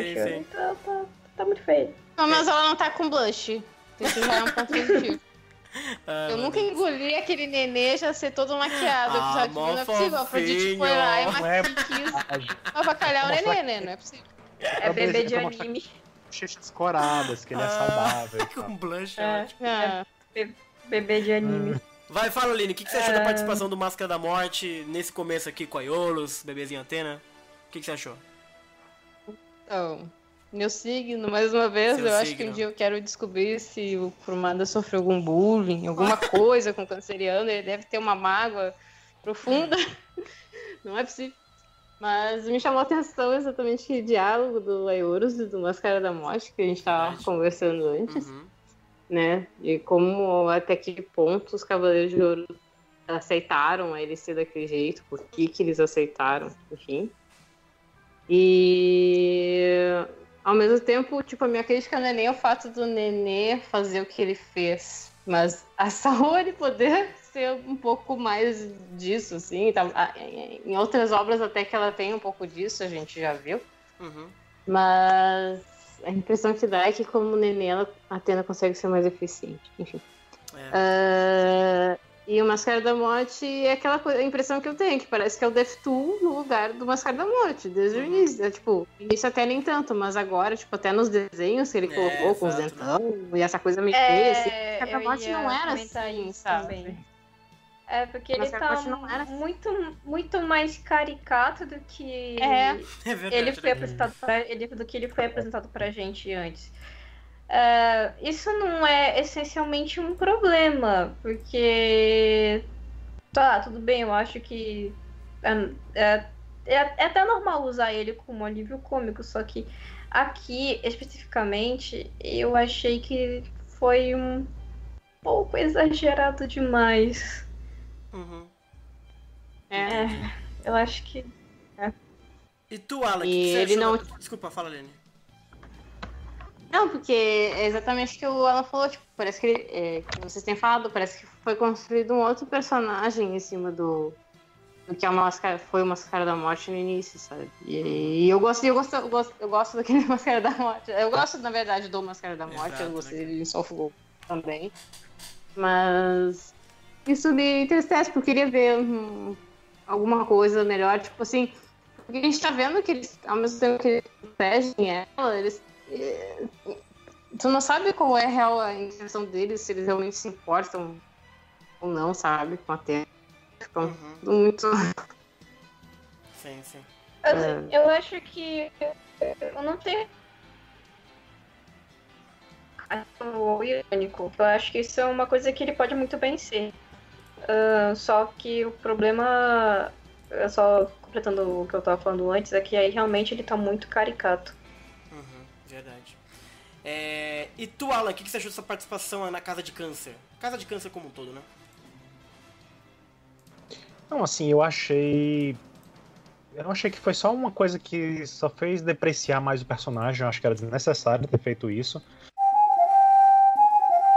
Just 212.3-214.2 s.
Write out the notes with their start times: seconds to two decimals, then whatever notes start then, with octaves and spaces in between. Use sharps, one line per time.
212.38 G5
212.54 G#5
212.68 G5
212.78 F5
212.87 G5
213.57 G#5
213.71 G#5
213.81 G5
213.91 F5
214.00 G5